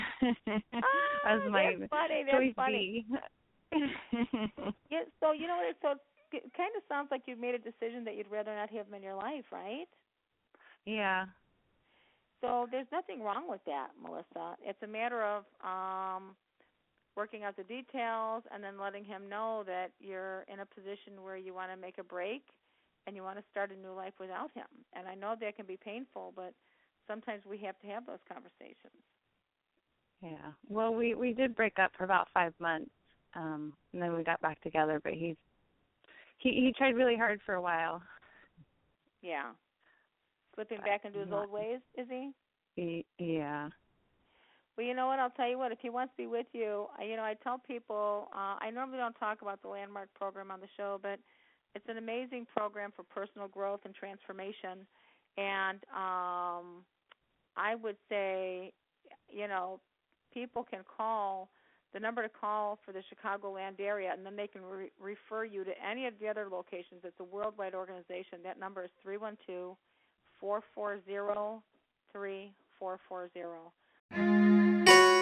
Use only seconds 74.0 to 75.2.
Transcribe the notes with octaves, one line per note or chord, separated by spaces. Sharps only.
G#3 F4
F#4 B4 C#5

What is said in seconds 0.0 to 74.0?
that was my Ah, that's funny. That's funny. Yeah, so you know what? So it kind of sounds like you've made a decision that you'd rather not have him in your life, right? yeah. So there's nothing wrong with that, Melissa. It's a matter of um working out the details and then letting him know that you're in a position where you want to make a break and you want to start a new life without him. And I know that can be painful, but sometimes we have to have those conversations. Yeah. Well, we we did break up for about five months, um, and then we got back together. But he's he he tried really hard for a while. Yeah. Slipping back into his old ways, is he? He yeah. Well, you know what? I'll tell you what. If he wants to be with you, you know, I tell people. Uh, I normally don't talk about the landmark program on the show, but it's an amazing program for personal growth and transformation. And um, I would say, you know, people can call the number to call for the Chicagoland area, and then they can re- refer you to any of the other locations. It's a worldwide organization. That number is three one two four four zero three four four zero.